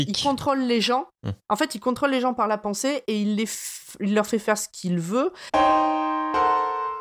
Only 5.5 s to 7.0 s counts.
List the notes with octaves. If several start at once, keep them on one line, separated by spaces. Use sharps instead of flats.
D#4 C5 C#5 G5
A4 A#4 C5 F#5